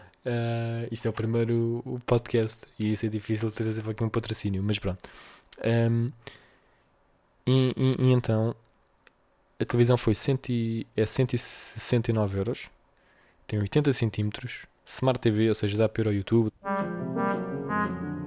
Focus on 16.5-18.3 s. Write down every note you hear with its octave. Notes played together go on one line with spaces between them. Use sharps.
G3 G#3
F3
C3
G3 A#3
F#3
C#3
F2 G#3
F#3
D3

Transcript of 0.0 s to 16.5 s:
Uh, isto é o primeiro o podcast e isso é difícil trazer aqui um patrocínio, mas pronto. Um, e, e, e, então a televisão foi cento e, é 169 euros, tem 80 centímetros, Smart TV, ou seja, dá para ir ao YouTube,